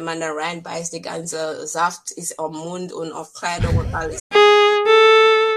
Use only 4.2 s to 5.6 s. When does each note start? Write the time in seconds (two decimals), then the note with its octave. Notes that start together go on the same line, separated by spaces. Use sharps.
4.32 G#4
4.86 A4